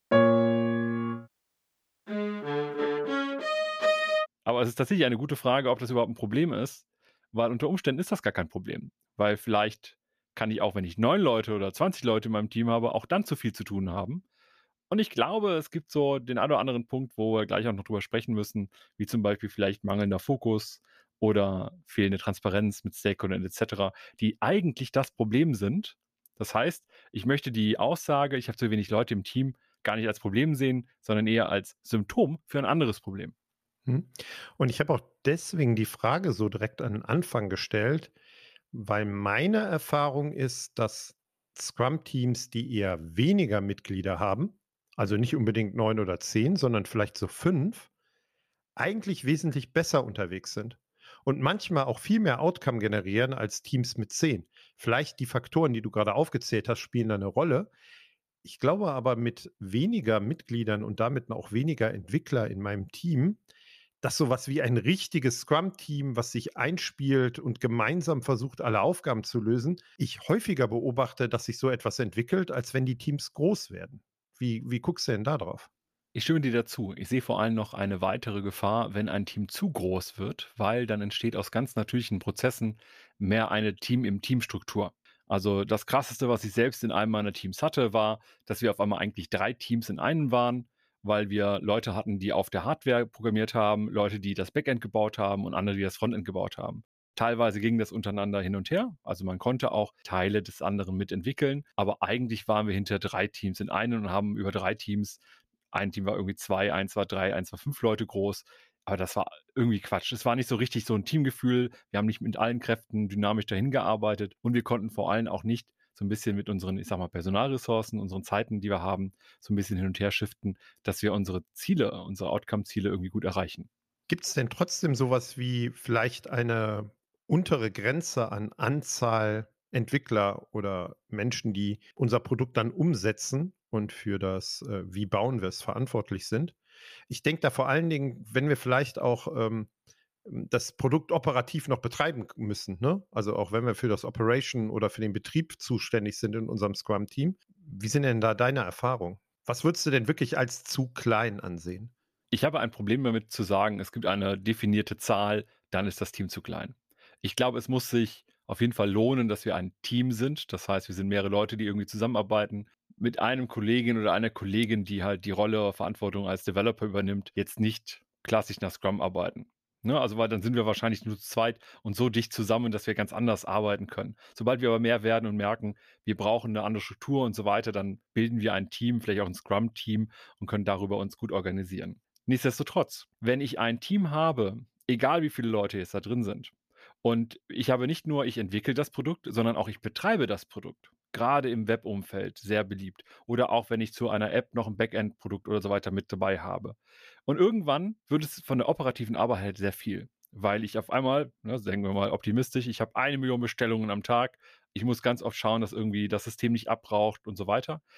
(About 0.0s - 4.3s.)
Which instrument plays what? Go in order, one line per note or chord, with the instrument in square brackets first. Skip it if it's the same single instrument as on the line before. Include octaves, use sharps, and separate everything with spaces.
[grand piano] A#2 C#5
[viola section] G#3
D3
D3
C#4
D#5
D#5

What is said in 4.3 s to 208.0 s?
Aber es ist tatsächlich eine gute Frage, ob das überhaupt ein Problem ist, weil unter Umständen ist das gar kein Problem, weil vielleicht kann ich auch, wenn ich neun Leute oder 20 Leute in meinem Team habe, auch dann zu viel zu tun haben. Und ich glaube, es gibt so den einen oder anderen Punkt, wo wir gleich auch noch drüber sprechen müssen, wie zum Beispiel vielleicht mangelnder Fokus oder fehlende Transparenz mit Stakeholdern etc., die eigentlich das Problem sind. Das heißt, ich möchte die Aussage, ich habe zu wenig Leute im Team, gar nicht als Problem sehen, sondern eher als Symptom für ein anderes Problem. Hm. Und ich habe auch deswegen die Frage so direkt an den Anfang gestellt, weil meine Erfahrung ist, dass Scrum-Teams, die eher weniger Mitglieder haben, also nicht unbedingt neun oder zehn, sondern vielleicht so fünf, eigentlich wesentlich besser unterwegs sind und manchmal auch viel mehr Outcome generieren als Teams mit zehn. Vielleicht die Faktoren, die du gerade aufgezählt hast, spielen da eine Rolle. Ich glaube aber mit weniger Mitgliedern und damit auch weniger Entwickler in meinem Team dass sowas wie ein richtiges Scrum-Team, was sich einspielt und gemeinsam versucht, alle Aufgaben zu lösen, ich häufiger beobachte, dass sich so etwas entwickelt, als wenn die Teams groß werden. Wie, wie guckst du denn da drauf? Ich stimme dir dazu. Ich sehe vor allem noch eine weitere Gefahr, wenn ein Team zu groß wird, weil dann entsteht aus ganz natürlichen Prozessen mehr eine Team im Teamstruktur. Also das krasseste, was ich selbst in einem meiner Teams hatte, war, dass wir auf einmal eigentlich drei Teams in einem waren weil wir Leute hatten, die auf der Hardware programmiert haben, Leute, die das Backend gebaut haben und andere, die das Frontend gebaut haben. Teilweise ging das untereinander hin und her. Also man konnte auch Teile des anderen mitentwickeln. Aber eigentlich waren wir hinter drei Teams in einem und haben über drei Teams, ein Team war irgendwie zwei, eins war drei, eins war fünf Leute groß. Aber das war irgendwie Quatsch. Es war nicht so richtig so ein Teamgefühl. Wir haben nicht mit allen Kräften dynamisch dahin gearbeitet und wir konnten vor allem auch nicht so ein bisschen mit unseren, ich sag mal, Personalressourcen, unseren Zeiten, die wir haben, so ein bisschen hin und her shiften, dass wir unsere Ziele, unsere Outcome-Ziele irgendwie gut erreichen. Gibt es denn trotzdem sowas wie vielleicht eine untere Grenze an Anzahl Entwickler oder Menschen, die unser Produkt dann umsetzen und für das, äh, wie bauen wir es, verantwortlich sind? Ich denke da vor allen Dingen, wenn wir vielleicht auch ähm, das Produkt operativ noch betreiben müssen. Ne? Also auch wenn wir für das Operation oder für den Betrieb zuständig sind in unserem Scrum-Team. Wie sind denn da deine Erfahrungen? Was würdest du denn wirklich als zu klein ansehen? Ich habe ein Problem damit zu sagen, es gibt eine definierte Zahl, dann ist das Team zu klein. Ich glaube, es muss sich auf jeden Fall lohnen, dass wir ein Team sind. Das heißt, wir sind mehrere Leute, die irgendwie zusammenarbeiten. Mit einem Kollegen oder einer Kollegin, die halt die Rolle Verantwortung als Developer übernimmt, jetzt nicht klassisch nach Scrum arbeiten. Ne, also weil dann sind wir wahrscheinlich nur zu zweit und so dicht zusammen, dass wir ganz anders arbeiten können. Sobald wir aber mehr werden und merken, wir brauchen eine andere Struktur und so weiter, dann bilden wir ein Team, vielleicht auch ein Scrum-Team und können darüber uns gut organisieren. Nichtsdestotrotz, wenn ich ein Team habe, egal wie viele Leute jetzt da drin sind, und ich habe nicht nur, ich entwickle das Produkt, sondern auch ich betreibe das Produkt gerade im Webumfeld sehr beliebt. Oder auch wenn ich zu einer App noch ein Backend-Produkt oder so weiter mit dabei habe. Und irgendwann wird es von der operativen Arbeit halt sehr viel, weil ich auf einmal, ne, sagen wir mal optimistisch, ich habe eine Million Bestellungen am Tag. Ich muss ganz oft schauen, dass irgendwie das System nicht abbraucht und so weiter.